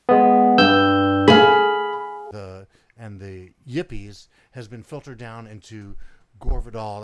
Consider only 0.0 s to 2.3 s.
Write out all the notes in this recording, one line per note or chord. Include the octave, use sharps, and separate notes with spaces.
G#3 B3
G2 E6 G6
G#4 F5 B5